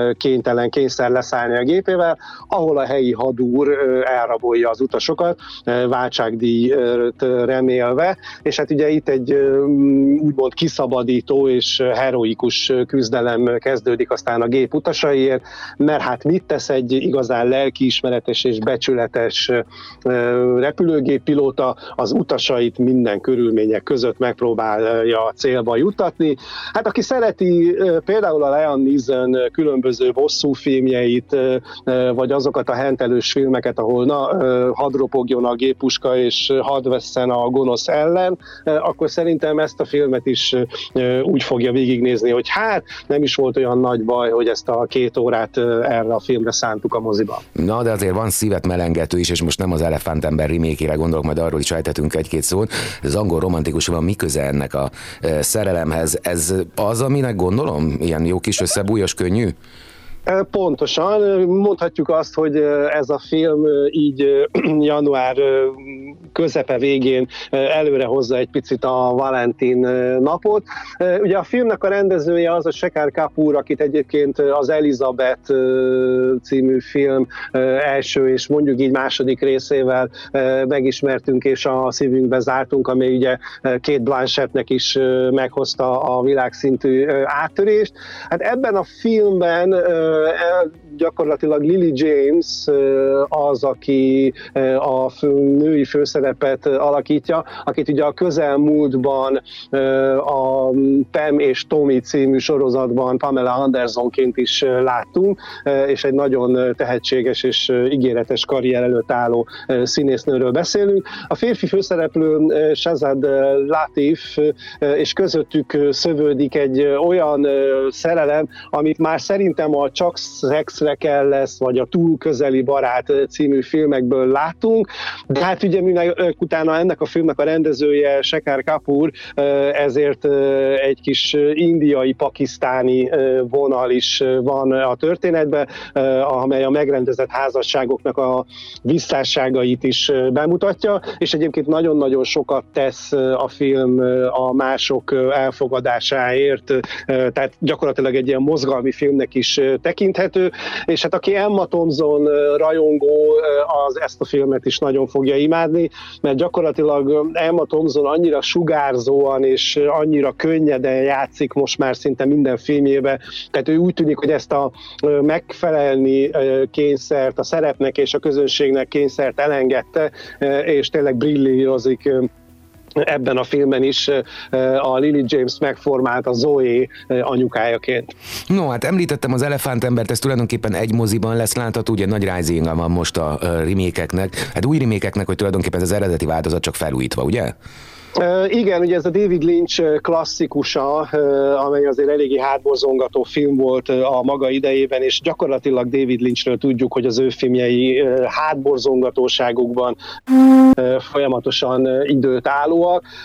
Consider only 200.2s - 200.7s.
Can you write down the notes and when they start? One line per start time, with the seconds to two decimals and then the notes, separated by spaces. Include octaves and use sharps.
200.29 C4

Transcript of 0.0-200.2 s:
kénytelen kényszer leszállni a gépével, ahol a helyi hadúr elrabolja az utasokat, váltságdíjt remélve, és hát ugye itt egy úgymond kiszabadító és heroikus küzdelem kezdődik aztán a gép utasaiért, mert hát mit tesz egy igazán lelkiismeretes és becsületes repülőgép pilóta, az utasait minden körülmények között megpróbálja célba jutatni. Hát aki szereti például a Leon Neeson különböző bosszú filmjeit, vagy azokat a hentelős filmeket, ahol na, hadropogjon a gépuska és hadd vesszen a gonosz ellen, akkor szerintem ezt a filmet is úgy fogja végignézni, hogy hát nem is volt olyan nagy baj, hogy ezt a két órát erre a filmre szántuk a moziban. Na, de azért van szívet melengető is, és most nem az Elefántember remake gondolok, majd arról is ejtetünk egy-két szót. Az angol romantikus van mi köze ennek a szerelemhez? Ez az, aminek gondolom? Ilyen jó kis összebújos könnyű? Pontosan, mondhatjuk azt, hogy ez a film így január közepe végén előre hozza egy picit a Valentin napot. Ugye a filmnek a rendezője az a Sekár Kapur, akit egyébként az Elizabeth című film első és mondjuk így második részével megismertünk és a szívünkbe zártunk, ami ugye két Blanchettnek is meghozta a világszintű áttörést. Hát ebben a filmben gyakorlatilag Lily James az, aki a női főszerepet alakítja, akit ugye a közelmúltban a Pam és Tommy című sorozatban Pamela Andersonként is láttunk, és egy nagyon tehetséges és ígéretes karrier előtt álló színésznőről beszélünk. A férfi főszereplő Shazad Latif, és közöttük szövődik egy olyan szerelem, amit már szerintem a Csak szexre kell lesz, vagy a Túl közeli barát című filmekből látunk, de hát ugye minek utána ennek a filmnek a rendezője Sekár Kapur, ezért egy kis indiai, pakisztáni vonal is van a történetben, amely a megrendezett házasságoknak a visszásságait is bemutatja, és egyébként nagyon-nagyon sokat tesz a film a mások elfogadásáért, tehát gyakorlatilag egy ilyen mozgalmi filmnek is tekinthető, és hát aki Emma Thompson rajongó, az ezt a filmet is nagyon fogja imádni, mert gyakorlatilag Emma Thompson annyira sugárzóan és annyira könnyeden játszik most már szinte minden filmjébe, tehát ő úgy tűnik, hogy ezt a megfelelni kényszert a szerepnek és a közönségnek kényszert elengedte, és tényleg brillírozik ebben a filmben is a Lily James megformált a Zoe anyukájaként. No, hát említettem az Elefántembert, ez tulajdonképpen egy moziban lesz látható, ugye nagy rising van most a remékeknek, hát új remékeknek, hogy tulajdonképpen ez az eredeti változat csak felújítva, ugye? Igen, ugye ez a David Lynch klasszikusa, amely azért eléggé hátborzongató film volt a maga idejében, és gyakorlatilag David Lynchről tudjuk, hogy az ő filmjei hátborzongatóságukban